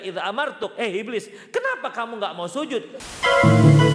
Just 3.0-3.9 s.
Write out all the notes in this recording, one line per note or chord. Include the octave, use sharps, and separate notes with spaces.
B4 C#5 E5 F5 B5 C6
A2 D#3
D3 E3
A3 B4 B5